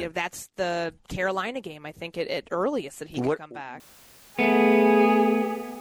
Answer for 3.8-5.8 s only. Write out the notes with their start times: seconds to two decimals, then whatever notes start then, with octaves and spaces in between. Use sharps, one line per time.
4.39 A3 B3 G#4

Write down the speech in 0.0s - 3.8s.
you know, that's the Carolina game, I think, at, at earliest that he what, could come back.